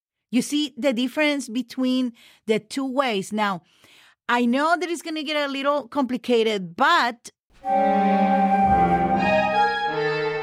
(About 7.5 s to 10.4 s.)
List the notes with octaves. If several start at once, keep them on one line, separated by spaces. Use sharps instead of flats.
G3 G#3 C#4 G5
C2 F2 F3
D#5 G#5 A#5
A#4 G#5 G#6
D#3 A4